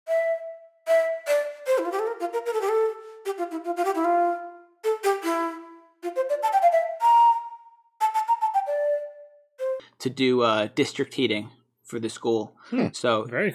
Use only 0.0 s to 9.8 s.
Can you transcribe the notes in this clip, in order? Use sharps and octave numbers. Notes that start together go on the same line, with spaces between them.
E5
E5
D5
C5
E4
F4
G4
A4
A#4
F4
A#4
A#4
A4
G4
A4
G4
F4
E4
F4
F4
G4
E4
F4
A4
G4
E4
F4
C5
D5
A5
G5
F5
E5
A#5
A5
A5
A#5
A5
G5
D5
C5